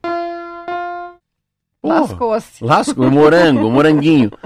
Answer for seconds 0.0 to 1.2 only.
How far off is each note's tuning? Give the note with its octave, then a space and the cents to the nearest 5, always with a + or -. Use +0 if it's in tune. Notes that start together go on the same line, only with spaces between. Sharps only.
F4 -35
F4 +5